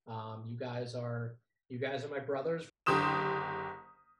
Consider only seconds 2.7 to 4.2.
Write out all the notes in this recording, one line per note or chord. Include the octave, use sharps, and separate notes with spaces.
F#1 D3 G4 C6 D#6 E7